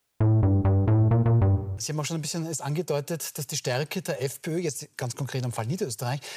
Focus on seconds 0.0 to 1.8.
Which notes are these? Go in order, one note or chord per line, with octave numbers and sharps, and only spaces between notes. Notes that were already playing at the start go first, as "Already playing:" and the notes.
A2
G2
G2
A2
A#2
A#2
G2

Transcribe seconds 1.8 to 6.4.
Sie haben auch schon ein bisschen angedeutet, dass die Stärke der FPÖ, jetzt ganz konkret im Fall Niederösterreich,